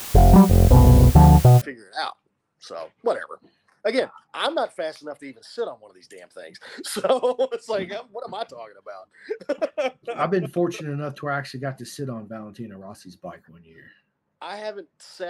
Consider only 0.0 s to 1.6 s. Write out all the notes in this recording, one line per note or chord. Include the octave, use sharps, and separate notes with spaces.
F1
F#3 G3
F1
F#1 C2 B2
D2 D3 F3
B2